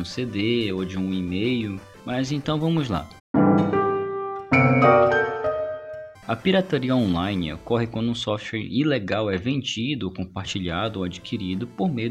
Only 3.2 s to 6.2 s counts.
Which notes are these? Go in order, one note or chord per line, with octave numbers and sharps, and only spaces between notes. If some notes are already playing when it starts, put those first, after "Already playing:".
G#2 D3 E3 G3
G4
G1 C3 E6 C#7 D7
F#4 A#4 D5 F5 G5 D#6
A4 G6
D#5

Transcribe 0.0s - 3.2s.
CD ou de um e-mail? Mas então vamos lá.